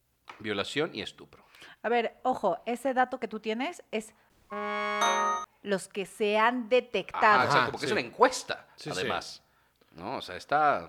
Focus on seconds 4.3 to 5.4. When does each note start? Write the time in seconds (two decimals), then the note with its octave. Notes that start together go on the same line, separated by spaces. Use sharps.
4.53 G#3 C#6
5.01 F#3 A#3 D#6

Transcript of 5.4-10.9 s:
los que se han Ah, detectado. exacto, porque sí. es una encuesta, Sí, sí. además. No, o sea, está...